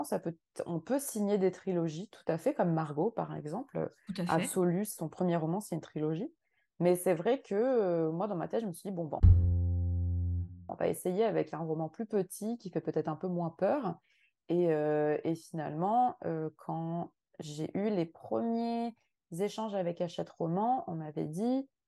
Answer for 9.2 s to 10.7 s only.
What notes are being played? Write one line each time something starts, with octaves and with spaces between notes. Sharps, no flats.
F2